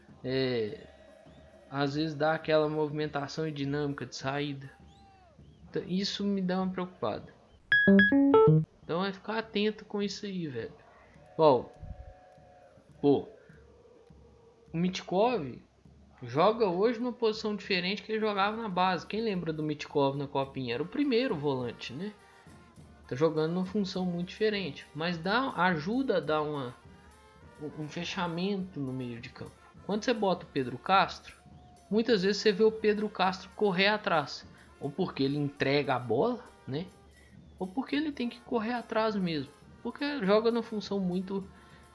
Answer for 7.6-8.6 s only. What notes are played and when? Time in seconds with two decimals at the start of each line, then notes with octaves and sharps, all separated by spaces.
7.72 G#6
7.88 G3
7.99 G#6
8.12 C#4
8.34 A4
8.47 D#3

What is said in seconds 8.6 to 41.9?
Então é ficar atento com isso aí, velho. Bom, pô, o Mitkov joga hoje numa posição diferente que ele jogava na base. Quem lembra do Mitkov na copinha? Era o primeiro volante, né? Tá jogando numa função muito diferente, mas dá ajuda a dar uma um fechamento no meio de campo. Quando você bota o Pedro Castro, muitas vezes você vê o Pedro Castro correr atrás, ou porque ele entrega a bola, né? Ou porque ele tem que correr atrás mesmo, porque joga numa função muito